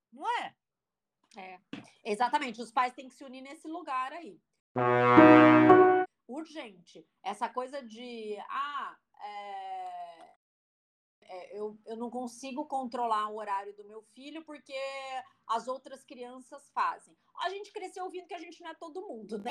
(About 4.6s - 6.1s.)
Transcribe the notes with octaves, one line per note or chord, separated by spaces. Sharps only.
B2
D#4
F#4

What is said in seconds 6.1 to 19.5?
Urgente. Essa coisa de, ah, é, é, eu, eu não consigo controlar o horário do meu filho porque as outras crianças fazem. A gente cresceu ouvindo que a gente não é todo mundo, né?